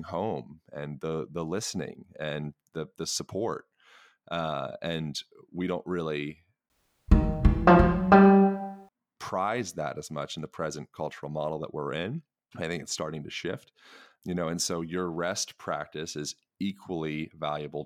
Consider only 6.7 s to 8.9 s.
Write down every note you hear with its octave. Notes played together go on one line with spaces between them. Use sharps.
D#3
E3
F3
F#3
G3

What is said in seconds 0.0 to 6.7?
home and the the listening and the the support. Uh, and we don't really